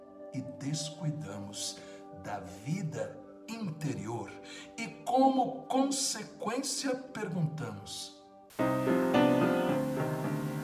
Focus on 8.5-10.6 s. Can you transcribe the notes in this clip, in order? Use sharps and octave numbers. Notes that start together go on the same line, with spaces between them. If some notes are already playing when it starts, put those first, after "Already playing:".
C2 C4 D#4
C3 F3
C2 B3 D4
C3 F3
D2 C4
C3 D#3
D2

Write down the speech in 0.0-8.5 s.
e descuidamos da vida interior e, como consequência, perguntamos: